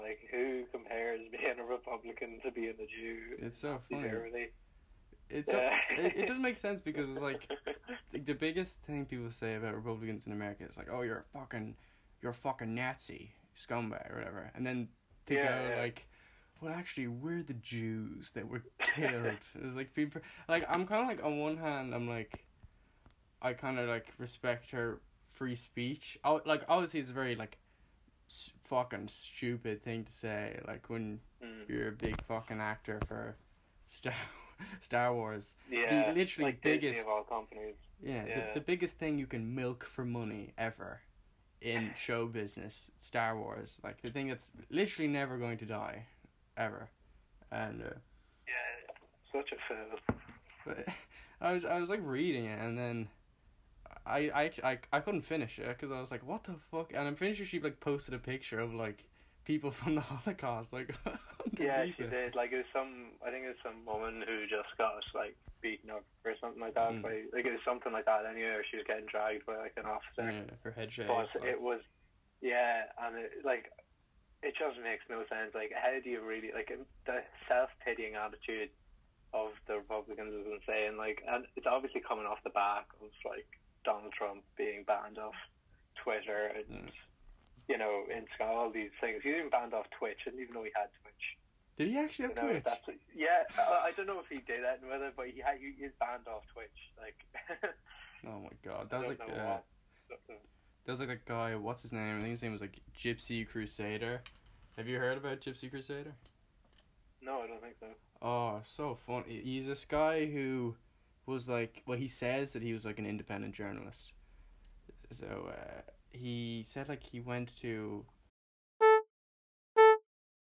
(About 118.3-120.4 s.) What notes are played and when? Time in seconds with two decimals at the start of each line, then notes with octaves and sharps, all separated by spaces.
118.81 A4
119.77 A4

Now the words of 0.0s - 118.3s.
Like who compares being a Republican to being a Jew? It's so funny. It's so, Yeah. it, it doesn't make sense because it's like like, the biggest thing people say about Republicans in America is like, oh, you're a fucking, you're a fucking Nazi scumbag or whatever, and then they Yeah, go yeah. like, well, actually, we're the Jews that were killed. it's like people, like I'm kind of like on one hand, I'm like, I kind of like respect her free speech. Oh, like obviously it's a very like, s- fucking stupid thing to say. Like when Mm. you're a big fucking actor for Star Star Wars. Yeah. literally like biggest- of all companies. Yeah, Yeah. The, the biggest thing you can milk for money ever in show business, Star Wars. Like the thing that's literally never going to die, ever. And uh, Yeah. Such a fool. but I was I was like reading it and then. I, I, I, I couldn't finish it because I was like, what the fuck? And I'm pretty sure she like posted a picture of like people from the Holocaust, like. Yeah, she did. Like it was some, I think it was some woman who just got like beaten up or something like that. Mm. By, like it was something like that anyway. Or she was getting dragged by like an officer. Yeah, her head shaved. But like- it was, yeah, and it, like just makes no sense. Like how do you really like the self pitying attitude of the Republicans is insane. Like, and it's obviously coming off the back of like Donald Trump being banned off Twitter and. Mm. You know, in all these things, he even banned off Twitch. I didn't even know he had Twitch. Did he actually have You know, Twitch? that's yeah. I, I don't know if he did that with it, but he had, he is banned off Twitch. Like Oh my god, that was like uh, what. There was like a guy, what's his name? I think his name was like Gypsy Crusader. Have you heard about Gypsy Crusader? No, I don't think so. Oh, so fun. He- He's this guy who was like, well, he says that he was like an independent journalist. So, uh, he said like he went to,